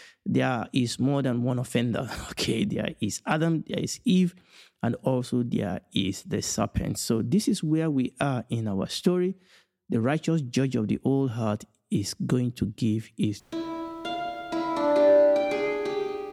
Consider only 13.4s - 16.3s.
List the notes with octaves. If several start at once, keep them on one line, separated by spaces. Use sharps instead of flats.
E4
F5
E4
D4
G4
G5
G#4
G4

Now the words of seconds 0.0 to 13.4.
there is more than one offender. Okay, there is Adam, there is Eve, and also there is the serpent. So this is where we are in our story. The righteous judge of the old heart is going to give his